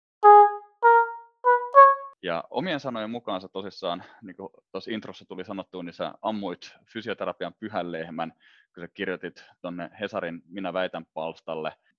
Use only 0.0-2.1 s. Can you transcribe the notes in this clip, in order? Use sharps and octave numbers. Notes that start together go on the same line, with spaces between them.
G#4
A#4
B4
C#5